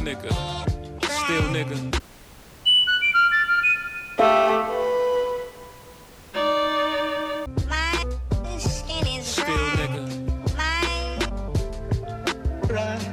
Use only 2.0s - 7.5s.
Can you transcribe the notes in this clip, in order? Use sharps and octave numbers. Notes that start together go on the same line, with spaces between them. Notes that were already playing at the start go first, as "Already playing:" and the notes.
F#7
F#6
D7
F6
A6
F6
D#7
A3 G4 A4 E5 F5
B4
D#4 D5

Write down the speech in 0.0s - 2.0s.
nigga, still nigga,